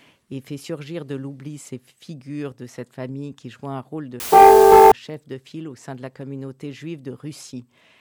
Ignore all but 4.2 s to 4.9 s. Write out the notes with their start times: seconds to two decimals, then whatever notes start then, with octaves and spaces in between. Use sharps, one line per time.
4.32 A3 G4
4.72 A3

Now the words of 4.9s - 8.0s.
chef de file au sein de la communauté juive de Russie.